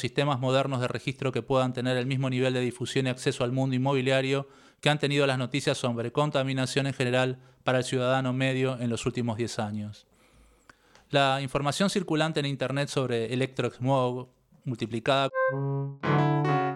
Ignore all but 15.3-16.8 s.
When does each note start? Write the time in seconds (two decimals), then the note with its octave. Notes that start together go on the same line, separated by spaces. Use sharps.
15.33 C5
15.51 C#3
16.03 G#2 D3 E3 F#3
16.18 E4
16.45 C#3 F#4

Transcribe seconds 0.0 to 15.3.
sistemas modernos de registro que puedan tener el mismo nivel de difusión y acceso al mundo inmobiliario que han tenido las noticias sobre contaminación en general para el ciudadano medio en los últimos 10 años. La información circulante en Internet sobre electrosmog, multiplicada